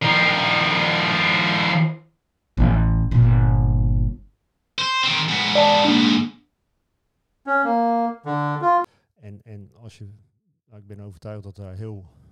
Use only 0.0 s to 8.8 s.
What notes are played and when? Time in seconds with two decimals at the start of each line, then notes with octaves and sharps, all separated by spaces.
0.02 D#3 F3
2.57 A1
3.11 G1 A#2
4.78 C5
5.03 D#3 C4
5.29 G#2 B3
5.55 D5 A5
5.85 A#3 D4
7.47 C#4
7.64 A#3
8.25 D3
8.61 F4